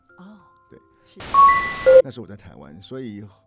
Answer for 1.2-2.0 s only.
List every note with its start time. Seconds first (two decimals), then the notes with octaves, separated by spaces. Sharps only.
1.34 C#6
1.48 B6
1.86 C5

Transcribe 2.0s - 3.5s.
那时候我在台湾，所以